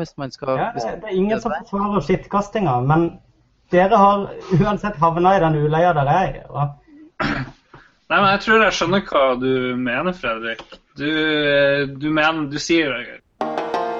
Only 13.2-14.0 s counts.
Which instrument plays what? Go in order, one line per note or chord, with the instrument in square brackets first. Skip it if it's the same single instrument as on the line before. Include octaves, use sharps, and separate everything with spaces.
[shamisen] D#3 [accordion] A#3
[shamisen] E3
F3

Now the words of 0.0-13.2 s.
Hvis man skal Ja, det det er ingen som forsvarer skittkastinga, men dere har uansett havna i den uleia dere er i. Nei, men Jeg tror jeg skjønner hva du mener, Fredrik. Du, eh, du, mener, du sier